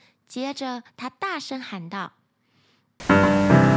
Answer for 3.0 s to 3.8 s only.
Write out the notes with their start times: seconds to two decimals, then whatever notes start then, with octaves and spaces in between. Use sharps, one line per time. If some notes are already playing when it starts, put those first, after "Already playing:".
3.09 G2
3.23 G2
3.50 C3 E3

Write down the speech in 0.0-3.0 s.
接着，它大声喊道：“